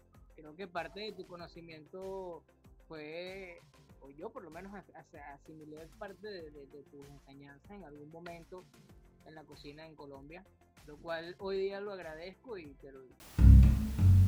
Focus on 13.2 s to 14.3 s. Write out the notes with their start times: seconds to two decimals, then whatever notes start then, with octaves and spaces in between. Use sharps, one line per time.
13.39 C2 G2
13.63 A3
13.99 F#1